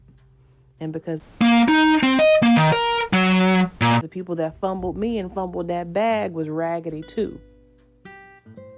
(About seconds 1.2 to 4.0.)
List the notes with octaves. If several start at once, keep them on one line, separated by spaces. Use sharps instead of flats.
A#3
D#4
C4
D#5
A#3
D#3
A#4
F#3
A#2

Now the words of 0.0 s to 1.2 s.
and because